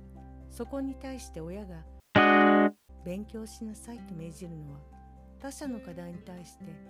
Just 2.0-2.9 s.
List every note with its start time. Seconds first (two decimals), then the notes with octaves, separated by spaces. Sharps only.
2.16 G#3 D4 F#4 D#5